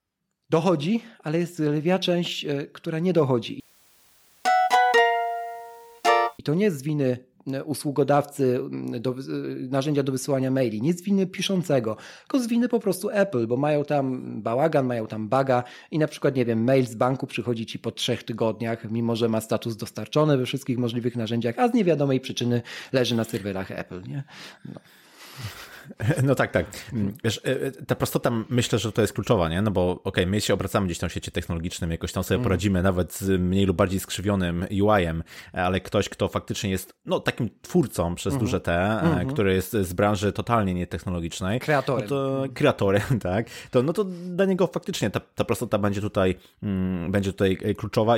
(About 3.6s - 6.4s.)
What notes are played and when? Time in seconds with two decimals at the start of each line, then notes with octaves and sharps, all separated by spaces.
4.45 E5 F#5
4.70 B4 F#5 G#5 B5
4.94 A#4 F5
6.05 F4 A4 A#4 D5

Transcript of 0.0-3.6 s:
dochodzi, ale jest lwia część, e, która nie dochodzi.